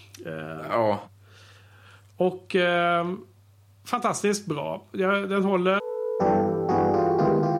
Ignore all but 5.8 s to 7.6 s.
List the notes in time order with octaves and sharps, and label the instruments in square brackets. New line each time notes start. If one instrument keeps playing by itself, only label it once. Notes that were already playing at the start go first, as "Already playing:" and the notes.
Already playing: [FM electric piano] A4 B4
[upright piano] G2 E3 G3 B3 [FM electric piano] G4 A4
[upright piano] G2 E3 G3 B3 [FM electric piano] F#4 G#4
[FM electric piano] F4 G4
[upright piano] D#3 G#3 B3 E4 [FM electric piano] F4 G4
[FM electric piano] F4 G4